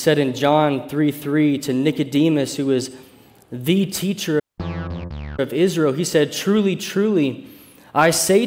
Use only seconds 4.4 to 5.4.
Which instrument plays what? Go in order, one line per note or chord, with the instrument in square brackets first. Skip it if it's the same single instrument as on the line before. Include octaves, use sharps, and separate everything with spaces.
[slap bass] F2 [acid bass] E3
[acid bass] E2
D2